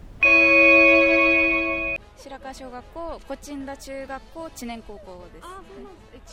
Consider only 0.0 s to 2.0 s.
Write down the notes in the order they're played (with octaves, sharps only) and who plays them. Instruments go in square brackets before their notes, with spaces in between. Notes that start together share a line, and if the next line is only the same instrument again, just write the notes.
[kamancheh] E4 C#5 [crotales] D#7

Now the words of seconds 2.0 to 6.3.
白川小学校コチンダ中学校知念高校です。あそうなんです。